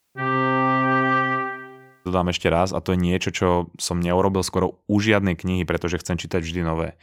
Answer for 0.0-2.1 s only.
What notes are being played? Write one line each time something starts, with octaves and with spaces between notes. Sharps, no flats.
C3 G4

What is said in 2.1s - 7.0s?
to dám ešte raz a to je niečo, čo som neurobil skoro u žiadnej knihy, pretože chcem čítať vždy nové.